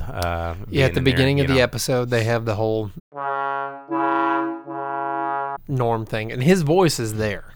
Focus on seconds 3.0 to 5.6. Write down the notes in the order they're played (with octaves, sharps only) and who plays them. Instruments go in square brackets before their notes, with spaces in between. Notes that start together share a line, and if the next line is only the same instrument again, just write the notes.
[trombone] C#3
[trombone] C#3 [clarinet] E4
[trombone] C#3 [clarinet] E4